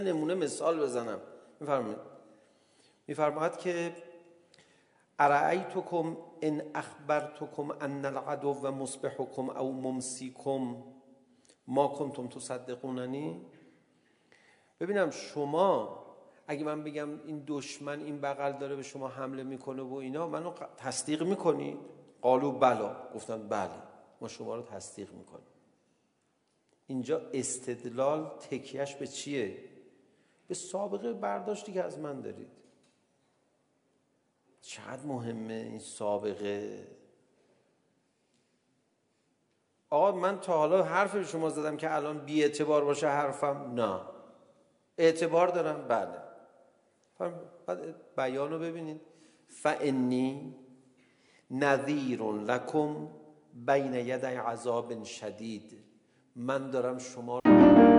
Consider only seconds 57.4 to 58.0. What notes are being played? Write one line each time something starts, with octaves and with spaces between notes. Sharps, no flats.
A#2 G3 D#4
D4
A#3